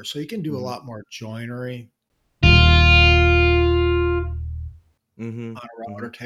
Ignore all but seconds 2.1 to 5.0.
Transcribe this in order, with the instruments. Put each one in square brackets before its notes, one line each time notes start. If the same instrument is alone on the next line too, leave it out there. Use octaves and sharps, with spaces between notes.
[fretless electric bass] D#1 [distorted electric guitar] F4